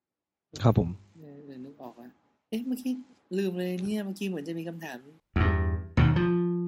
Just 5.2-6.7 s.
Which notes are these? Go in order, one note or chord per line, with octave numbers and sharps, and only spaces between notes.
E2 G2
D#2 B2 D#3
F3